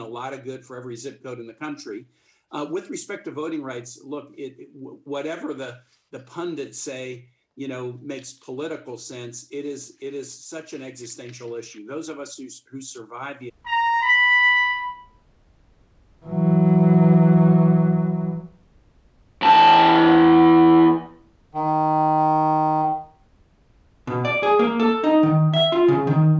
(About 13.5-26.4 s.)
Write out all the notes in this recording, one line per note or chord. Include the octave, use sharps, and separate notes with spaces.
A#5
B5
E3 F#3
E2 A5
D#3
B2
D5
G#4
A#3
A4
D#4
D#3
E5
F4
C#3
D#3